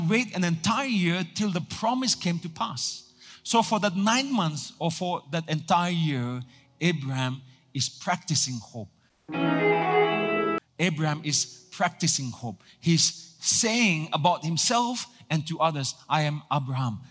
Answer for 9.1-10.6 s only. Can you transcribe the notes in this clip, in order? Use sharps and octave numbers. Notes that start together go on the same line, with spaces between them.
D#3
E3 C#4
D#4
G#4
E4
F#4
G#4
E4
G#3
A3
A3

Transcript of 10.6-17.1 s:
Abraham is practicing hope. He's saying about himself and to others, I am Abraham.